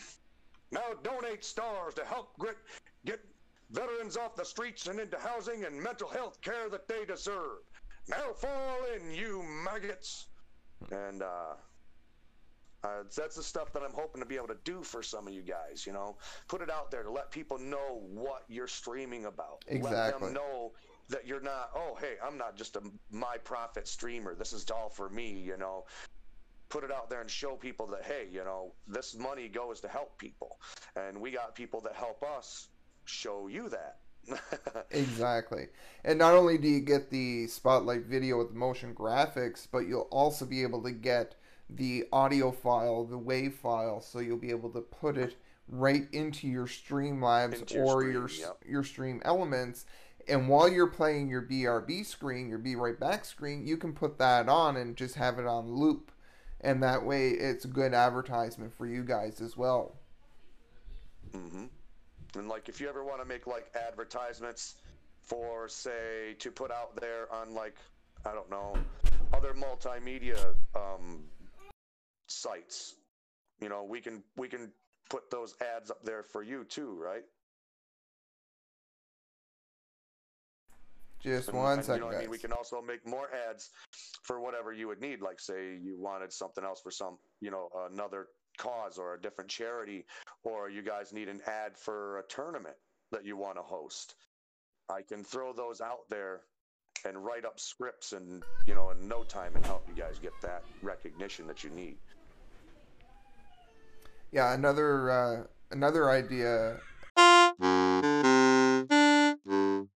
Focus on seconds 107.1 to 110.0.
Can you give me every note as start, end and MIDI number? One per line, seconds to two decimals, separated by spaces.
107.18 107.45 65
107.61 107.97 42
108.02 108.22 50
108.23 108.79 48
108.91 109.29 62
109.48 109.77 43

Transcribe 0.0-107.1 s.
now donate stars to help Grit get veterans off the streets and into housing and mental health care that they deserve. Now fall in, you maggots. And uh, uh, that's the stuff that I'm hoping to be able to do for some of you guys. You know, put it out there to let people know what you're streaming about. Let them know that you're not. Oh, hey, I'm not just a my profit streamer. This is all for me. You know, put it out there and show people that hey, you know, this money goes to help people, and we got people that help us. Show you that. Exactly. And not only do you get the spotlight video with motion graphics, but you'll also be able to get the audio file, the WAV file, so you'll be able to put it right into your Streamlabs Into your or stream, your yep. your stream elements. And while you're playing your BRB screen, your Be Right Back screen, you can put that on and just have it on loop. And that way it's a good advertisement for you guys as well. hmm And like, if you ever want to make like advertisements for, say, to put out there on like, I don't know, other multimedia um, sites, you know, we can we can put those ads up there for you too, right? Just And- one and, second, You know, I mean, we can also make more ads for whatever you would need. Like, say you wanted something else for some, you know, another cause or a different charity, or you guys need an ad for a tournament that you want to host. I can throw those out there and write up scripts and you know in no time and help you guys get that recognition that you need. Yeah, another uh, another idea